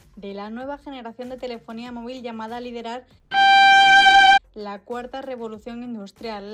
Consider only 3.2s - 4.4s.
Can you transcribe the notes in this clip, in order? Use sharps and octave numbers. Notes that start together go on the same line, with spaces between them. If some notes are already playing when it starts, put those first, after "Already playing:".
G5